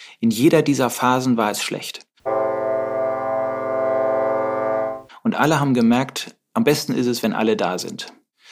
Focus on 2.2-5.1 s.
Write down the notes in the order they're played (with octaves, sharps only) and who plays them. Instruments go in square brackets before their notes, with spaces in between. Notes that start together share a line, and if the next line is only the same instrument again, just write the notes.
[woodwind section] A2 C3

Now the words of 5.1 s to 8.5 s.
Und alle haben gemerkt, am besten ist es, wenn alle da sind.